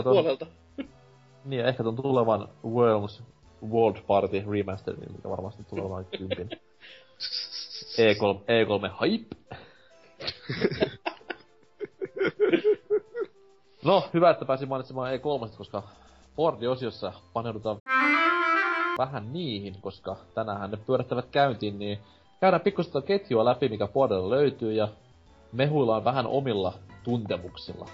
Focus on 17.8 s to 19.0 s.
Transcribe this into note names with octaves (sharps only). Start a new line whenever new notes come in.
C4
D4
E4
F4
E4
G4
F4
E4
F4